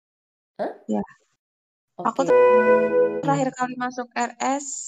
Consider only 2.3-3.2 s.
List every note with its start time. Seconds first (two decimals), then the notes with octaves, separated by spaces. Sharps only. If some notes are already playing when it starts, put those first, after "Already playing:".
Already playing: B2 B4
2.45 A3
2.67 E2
2.90 E2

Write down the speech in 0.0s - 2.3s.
Hah? Ya. Aku Oke.